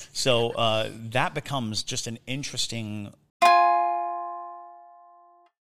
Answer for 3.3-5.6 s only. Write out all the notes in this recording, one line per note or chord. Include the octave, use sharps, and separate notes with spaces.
F4 G#5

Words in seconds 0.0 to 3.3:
So uh, that becomes just an interesting